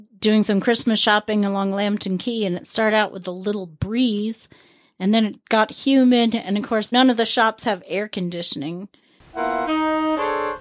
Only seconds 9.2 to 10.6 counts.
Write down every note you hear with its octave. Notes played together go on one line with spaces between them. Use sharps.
A#3 B3 E4 F4 E5 F#5
D#4
D4 G#4 A4 C5 C#5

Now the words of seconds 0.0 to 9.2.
doing some Christmas shopping along Lambton Quay, and it started out with a little breeze, and then it got humid, and of course, none of the shops have air conditioning,